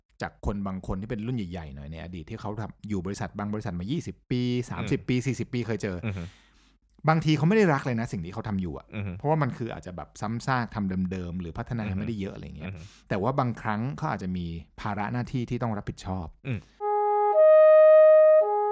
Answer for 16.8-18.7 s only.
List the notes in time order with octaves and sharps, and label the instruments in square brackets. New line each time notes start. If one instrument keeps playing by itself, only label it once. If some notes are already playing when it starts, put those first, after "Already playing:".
Already playing: [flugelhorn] G#4
D#5
G#4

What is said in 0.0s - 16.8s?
จากคนบางคนที่เป็นรุ่นใหญ่ๆหน่อยในอดีตที่เขาทำอยู่บริษัทบางบริษัทมา 20 ปี 30 ปี 40 ปีเคยเจออืม บางทีเขาไม่ได้รักเลยนะ สิ่งที่เขาทำอยู่อะอืมเพราะว่ามันคืออาจจะแบบซ้ำซากทำเดิมๆ หรือพัฒนาอือฮึไม่ได้เยอะอะไรเงี้ยอืมแต่ว่าบางครั้งเขาอาจจะมีภาระหน้าที่ที่ต้องรับผิดชอบอืม